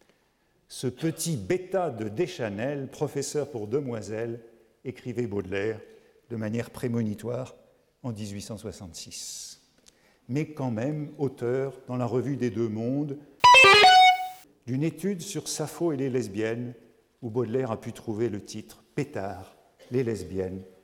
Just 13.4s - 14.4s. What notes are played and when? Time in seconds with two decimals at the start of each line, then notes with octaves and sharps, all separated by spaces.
13.45 B5
13.54 C5
13.64 G4
13.74 G#4
13.84 F#5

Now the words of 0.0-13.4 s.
Ce petit bêta de Deschanel, professeur pour demoiselles, écrivait Baudelaire, de manière prémonitoire en 1866. Mais quand même auteur, dans la revue des deux mondes,